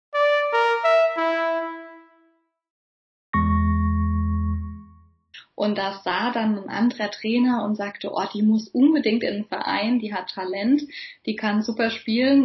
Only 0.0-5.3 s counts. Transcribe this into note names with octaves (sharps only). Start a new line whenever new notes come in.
D5
A#4
E5
E4
E2 G#3 C#6 A#6